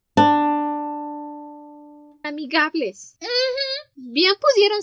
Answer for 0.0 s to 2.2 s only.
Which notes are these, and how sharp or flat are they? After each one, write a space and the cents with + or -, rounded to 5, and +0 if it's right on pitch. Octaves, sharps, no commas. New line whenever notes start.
D4 +10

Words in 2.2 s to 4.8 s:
amigables. Bien pudieron